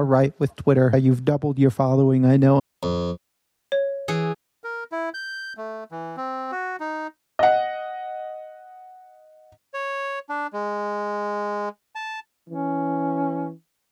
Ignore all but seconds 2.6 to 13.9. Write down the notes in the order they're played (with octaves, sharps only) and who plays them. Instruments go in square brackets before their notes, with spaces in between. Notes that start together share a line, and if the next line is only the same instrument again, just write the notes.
[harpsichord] F2
[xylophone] C#5
[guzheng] E3 G#4
[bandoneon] A#4
E4
G6
A3
E3
C4
F#4
D#4
[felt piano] D#5 F#5
[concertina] C#5
D4
G#3
A5
[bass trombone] E3 [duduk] C#4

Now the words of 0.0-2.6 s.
right with Twitter. You've doubled your following, I know,